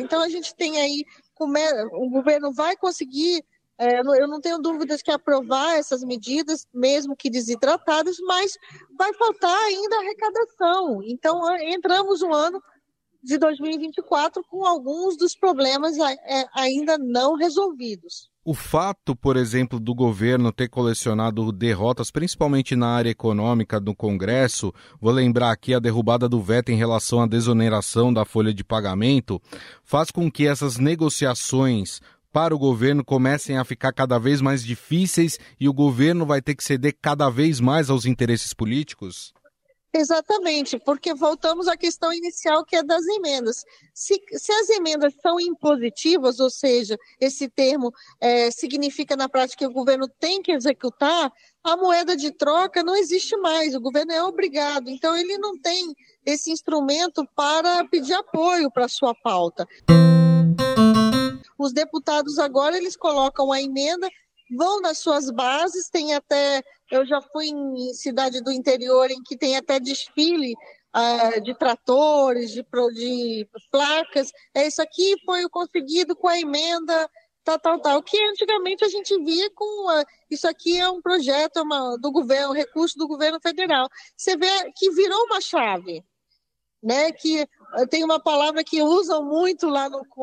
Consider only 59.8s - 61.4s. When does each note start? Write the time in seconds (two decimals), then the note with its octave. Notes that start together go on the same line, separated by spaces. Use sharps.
59.88 E3 C4
60.59 C4
60.76 A3
60.94 A3
61.12 C4